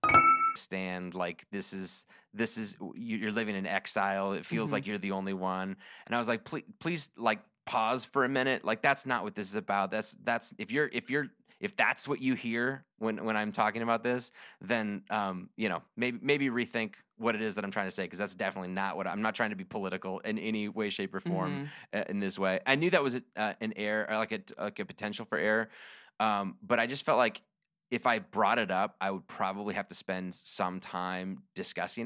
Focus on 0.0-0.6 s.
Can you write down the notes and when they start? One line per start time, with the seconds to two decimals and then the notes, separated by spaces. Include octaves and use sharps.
0.04 D#6
0.09 C#7
0.14 E6